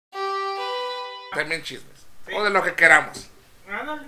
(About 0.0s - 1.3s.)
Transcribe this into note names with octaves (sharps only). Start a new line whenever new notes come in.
G4
B4